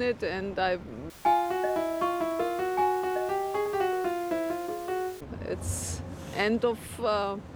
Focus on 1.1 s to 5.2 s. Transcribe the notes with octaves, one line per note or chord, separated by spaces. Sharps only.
F4 G#5
F#4
D#5
E4
F4 C#6
E4
F4 A#4
F#4
F#4 G#5
F#4
D#5
G4
G#4 C#6
G#4
G4
F#4
A#4
F4
E4 C5
F4
F4 G#4
F#4